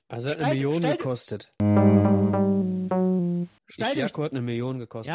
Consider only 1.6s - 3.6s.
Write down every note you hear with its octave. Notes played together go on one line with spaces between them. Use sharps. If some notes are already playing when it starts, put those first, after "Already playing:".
Already playing: G#2
G3
G3
G3
F#3
F#3
F3